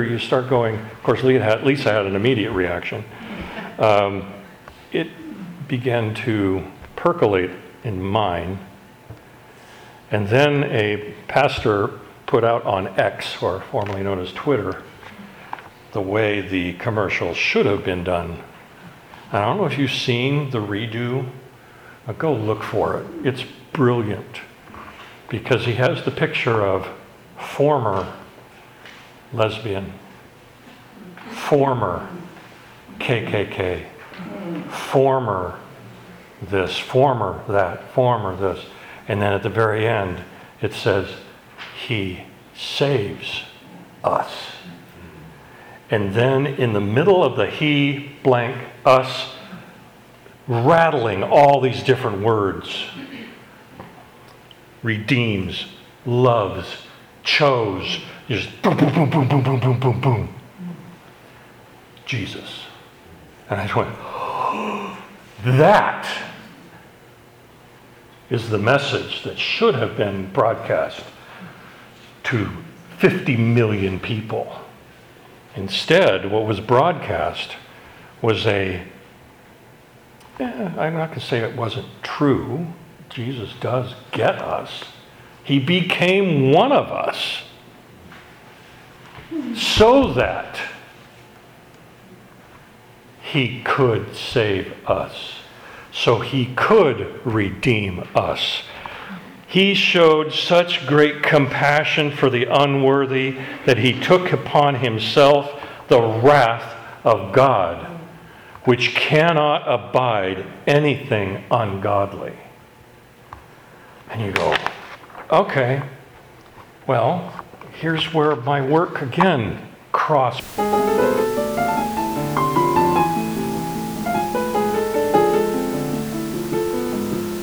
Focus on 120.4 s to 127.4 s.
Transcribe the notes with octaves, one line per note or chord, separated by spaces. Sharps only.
G#3 G#4
C2 G#4
A4
B2 B4 C5
B2 A4
A3 D5
E2 F5
A5
A3 G#5
E4 A5
D3
C3 C6
F3 B5
F2 A5
E3 G#5
A3
C3
E3
A3
G#2
F5
F3 G#5
A3 B4
G#2 G#4
G#3 A4
D4 A4
F3 G#4
G#3 A4
C4
D3
A3
E4
F3
F3 A4
B3
G#2
F3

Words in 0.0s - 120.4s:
you start going. Of course, Lisa had, Lisa had an immediate reaction. Um, it began to percolate in mine. And then a pastor put out on X, or formerly known as Twitter, the way the commercial should have been done. I don't know if you've seen the redo. Go look for it. It's brilliant because he has the picture of former lesbian, former KKK, former this, former that, former this. And then at the very end, it says, He saves us. And then in the middle of the He blank us, rattling all these different words redeems, loves, chose, just boom, boom, boom, boom, boom, boom, boom, boom, boom. Jesus. And I just went, that is the message that should have been broadcast to 50 million people. Instead, what was broadcast was a, I'm not going to say it wasn't true. Jesus does get us. He became one of us so that he could save us, so he could redeem us. He showed such great compassion for the unworthy that he took upon himself the wrath of God, which cannot abide anything ungodly. And you go, okay, well, here's where my work again cross